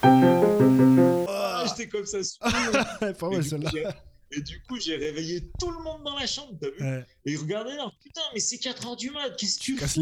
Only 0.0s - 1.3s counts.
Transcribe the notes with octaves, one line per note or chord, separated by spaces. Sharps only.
C3 G5
F3
G#3
C3
C3
F3